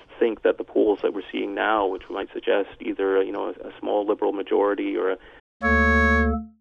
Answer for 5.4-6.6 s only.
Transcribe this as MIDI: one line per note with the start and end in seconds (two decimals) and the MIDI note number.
5.63 6.33 38
5.63 6.33 58
5.63 6.33 69
5.63 6.27 73